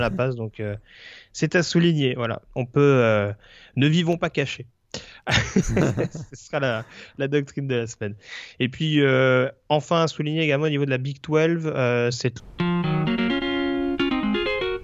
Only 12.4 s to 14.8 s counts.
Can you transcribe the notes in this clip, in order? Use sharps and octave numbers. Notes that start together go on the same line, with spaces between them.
F3
D#3 F#3
F#3 A#3
F#3 A#3
C#4 F4
C#4 F4
C#4 F4
C4 D#4
G#3 C4
F4 G#4
G#4 C5
F#4 A#4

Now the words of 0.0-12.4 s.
la passe, donc euh, c'est à souligner. Voilà, on peut, euh, ne vivons pas cachés. Ce sera la, la doctrine de la semaine. Et puis, euh, enfin, à souligner également au niveau de la Big 12, euh, cette